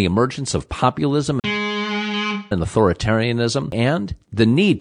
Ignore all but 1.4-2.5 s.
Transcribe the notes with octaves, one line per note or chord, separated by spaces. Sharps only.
G#3